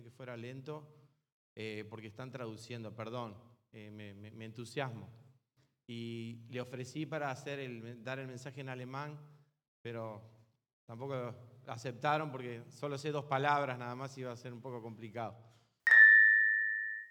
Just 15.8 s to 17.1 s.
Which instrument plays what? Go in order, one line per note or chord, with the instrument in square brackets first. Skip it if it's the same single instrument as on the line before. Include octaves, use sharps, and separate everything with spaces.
[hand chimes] A6 A#6